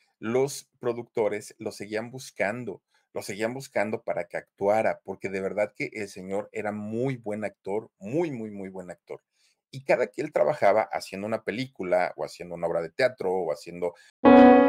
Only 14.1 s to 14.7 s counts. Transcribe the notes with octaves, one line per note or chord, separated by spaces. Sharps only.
B3 C#4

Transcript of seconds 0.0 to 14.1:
los productores lo seguían buscando, lo seguían buscando para que actuara, porque de verdad que el señor era muy buen actor, muy, muy, muy buen actor. Y cada que él trabajaba haciendo una película o haciendo una obra de teatro o haciendo